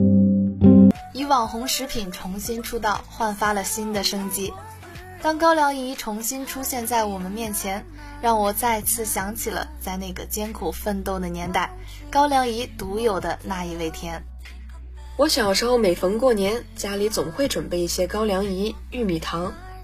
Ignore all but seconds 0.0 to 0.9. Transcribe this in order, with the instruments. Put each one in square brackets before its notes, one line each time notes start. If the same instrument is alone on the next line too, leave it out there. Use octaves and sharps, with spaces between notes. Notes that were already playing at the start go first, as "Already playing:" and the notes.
Already playing: [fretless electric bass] G2 G3 C4
G2 G3 C4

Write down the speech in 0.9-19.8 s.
以网红食品重新出道，焕发了新的生机。当高粱饴重新出现在我们面前，让我再次想起了在那个艰苦奋斗的年代，高粱饴独有的那一味甜。我小时候每逢过年，家里总会准备一些高粱饴、玉米糖，